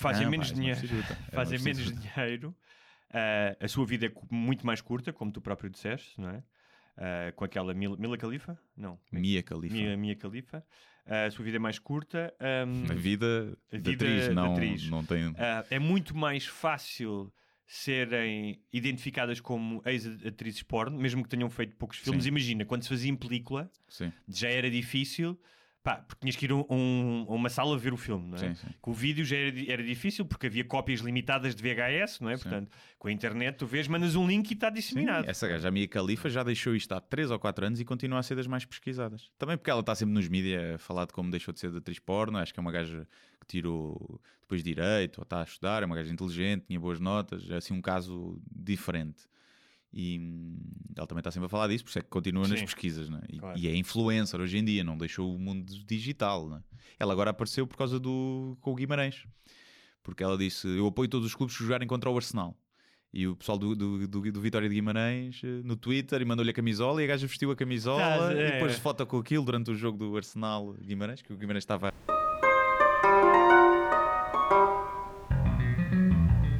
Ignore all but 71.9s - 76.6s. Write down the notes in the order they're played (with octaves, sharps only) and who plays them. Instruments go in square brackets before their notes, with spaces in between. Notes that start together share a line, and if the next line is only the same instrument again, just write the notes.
[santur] D#5
C5
D5
G3
F4
A#5
F#5
D#5
C#6
G3
[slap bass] F1
A#1
B2
F3
F#3
E2
A#1
D3